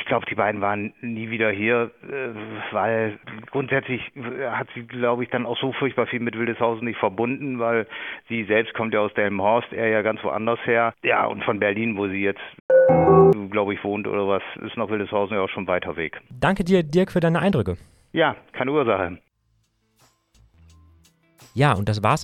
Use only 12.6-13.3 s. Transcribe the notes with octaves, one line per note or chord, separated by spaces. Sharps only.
C5
E2 E3 G5
G4